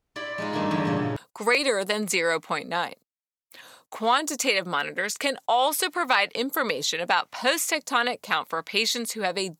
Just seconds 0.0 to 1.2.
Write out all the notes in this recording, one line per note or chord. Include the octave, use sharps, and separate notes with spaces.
E4 D5 B5 C6
G#3 D#4 F4
G2 D#3 A3 A#3 E4 C6
E2 D3 E3
A#2 C#3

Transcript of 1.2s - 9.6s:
greater than 0.9. Quantitative monitors can also provide information about post tetanic count for patients who have a